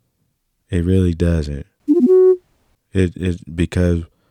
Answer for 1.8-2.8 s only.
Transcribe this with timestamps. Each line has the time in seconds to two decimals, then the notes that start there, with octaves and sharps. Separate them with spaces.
1.88 D4
1.95 F4
2.01 B3
2.08 F#4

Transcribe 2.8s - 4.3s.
It it because